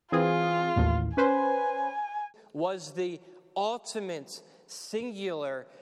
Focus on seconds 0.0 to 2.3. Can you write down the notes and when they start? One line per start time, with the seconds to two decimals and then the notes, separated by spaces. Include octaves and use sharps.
0.12 E3 C4 F4 G#4
0.76 A1 D#2 A2
1.17 C#4 B4 C5 G#5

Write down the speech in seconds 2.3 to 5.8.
was the ultimate singular